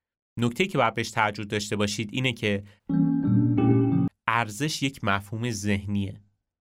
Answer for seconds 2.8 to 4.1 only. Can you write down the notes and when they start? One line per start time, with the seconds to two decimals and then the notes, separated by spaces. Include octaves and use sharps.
2.89 E3 G3 A#3 C#4
3.23 A#2 G3 A#3 D4
3.57 A#2 A3 C#4 E4 G4
3.92 C#3 F3 A#3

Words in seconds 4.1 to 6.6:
ارزش یک مفهوم ذهنیه